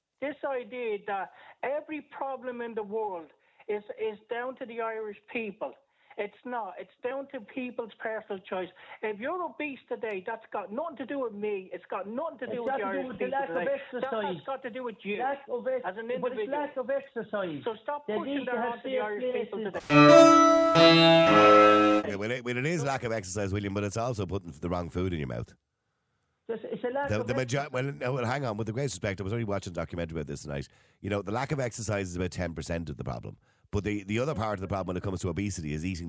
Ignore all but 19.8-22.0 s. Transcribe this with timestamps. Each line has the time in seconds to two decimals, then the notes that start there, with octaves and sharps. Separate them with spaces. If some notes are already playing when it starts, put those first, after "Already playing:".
19.90 D3
20.09 E4
20.75 E3
21.26 G#2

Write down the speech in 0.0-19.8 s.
this idea that every problem in the world is is down to the Irish people It's not. It's down to people's personal choice. If you're obese today, that's got nothing to do with me. It's got nothing to do It's with the Irish with the people lack of exercise. That's got to do with you Lack of ex- as an individual. but it's lack of exercise. So stop They pushing need to that have onto the safe Irish people today.